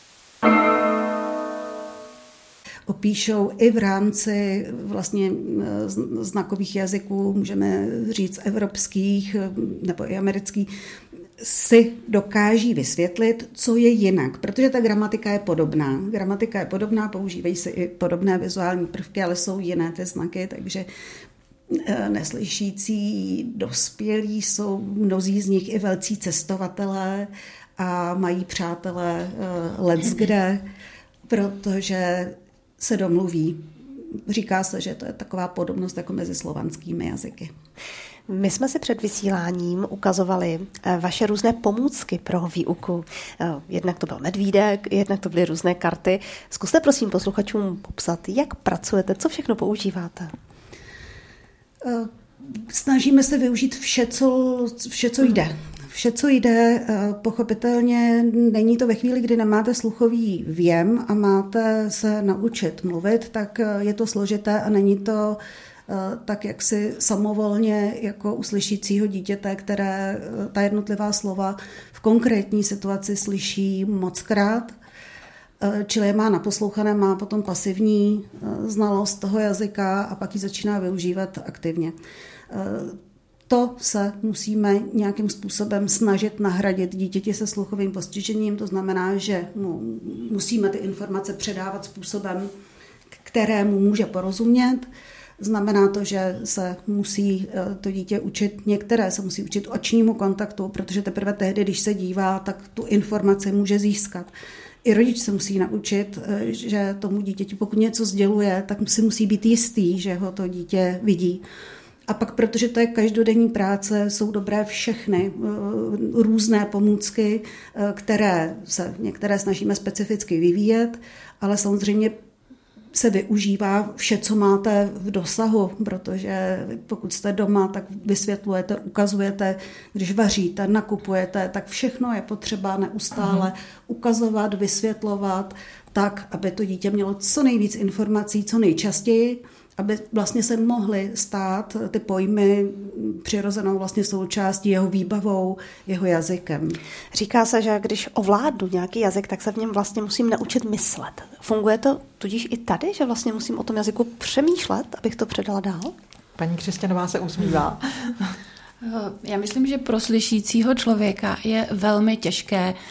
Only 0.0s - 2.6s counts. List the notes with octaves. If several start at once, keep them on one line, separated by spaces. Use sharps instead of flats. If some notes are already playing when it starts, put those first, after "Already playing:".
A3 B3 D#4 E6 C7 D7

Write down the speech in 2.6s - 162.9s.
opíšou i v rámci vlastně uh, znakových jazyků, můžeme říct evropských nebo i amerických, si dokáží vysvětlit, co je jinak, protože ta gramatika je podobná. Gramatika je podobná, používají se i podobné vizuální prvky, ale jsou jiné ty znaky, takže eh, neslyšící dospělí jsou mnozí z nich i velcí cestovatelé a mají přátelé eh, let kde, protože se domluví. Říká se, že to je taková podobnost jako mezi slovanskými jazyky. My jsme si před vysíláním ukazovali eh, vaše různé pomůcky pro výuku. Eh, jednak to byl medvídek, jednak to byly různé karty. Zkuste prosím posluchačům popsat, jak pracujete, co všechno používáte. Eh, snažíme se využít vše, co, vše, co jde. Vše, co jde, pochopitelně není to ve chvíli, kdy nemáte sluchový věm a máte se naučit mluvit, tak je to složité a není to Eh, tak jak si samovolně jako uslyšícího dítěte, které eh, ta jednotlivá slova v konkrétní situaci slyší mockrát, eh, čili je má naposlouchané, má potom pasivní znalost toho jazyka a pak ji začíná využívat aktivně. To se musíme nějakým způsobem snažit nahradit dítěti se sluchovým postižením, to znamená, že mu musíme ty informace předávat způsobem, kterému může porozumět, Znamená to, že se musí eh, to dítě učit, některé se musí učit očnímu kontaktu, protože teprve tehdy, když se dívá, tak tu informaci může získat. I rodič se musí naučit, eh, že tomu dítěti, pokud něco sděluje, tak si musí být jistý, že ho to dítě vidí. A pak, protože to je každodenní práce, jsou dobré všechny eh, různé pomůcky, které se některé snažíme specificky vyvíjet, ale samozřejmě se využívá vše, co máte v dosahu, protože pokud jste doma, tak vysvětlujete, ukazujete, když vaříte, nakupujete, tak všechno je potřeba neustále Aha. ukazovat, vysvětlovat, tak, aby to dítě mělo co nejvíc informací, co nejčastěji, aby vlastně se mohly stát ty pojmy přirozenou vlastně součástí jeho výbavou, jeho jazykem. Říká se, že když ovládnu nějaký jazyk, tak se v něm vlastně musím naučit myslet. Funguje to tudíž i tady, že vlastně musím o tom jazyku přemýšlet, abych to předala dál? Paní Křesťanová se usmívá. Já myslím, že pro slyšícího člověka je velmi těžké